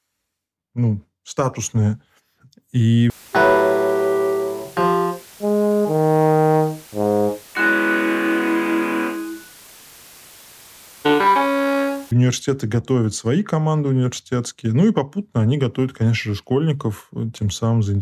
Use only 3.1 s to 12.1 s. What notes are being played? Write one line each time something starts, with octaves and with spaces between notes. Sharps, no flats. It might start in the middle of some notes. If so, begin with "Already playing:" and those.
A2 F#3 G4 B4
F3 G4
G#3
D#3
G#2
G#3 B3 C#4 E4 F#4 F#6 E7
D3
G3 B5
C#4 G#5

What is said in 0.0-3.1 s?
ну, статусная. И